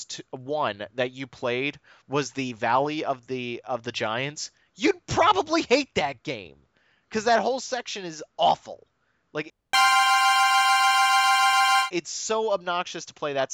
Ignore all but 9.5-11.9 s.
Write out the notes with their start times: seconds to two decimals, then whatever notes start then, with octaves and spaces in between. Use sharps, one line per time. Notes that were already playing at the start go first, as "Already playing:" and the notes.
9.73 G5 C6 F6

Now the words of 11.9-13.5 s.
it's so obnoxious to play that